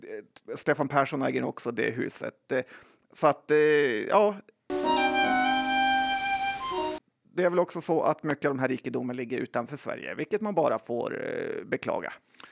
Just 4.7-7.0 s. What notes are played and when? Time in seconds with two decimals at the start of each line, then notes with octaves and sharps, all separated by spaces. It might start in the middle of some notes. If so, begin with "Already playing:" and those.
Already playing: D4 F#4
4.83 C4 D#4 A#5
4.97 G5
5.10 G5
5.24 C4 D#4 F#5
5.44 G5
5.64 G5
6.59 C6
6.71 F#4 A#5
6.78 D#4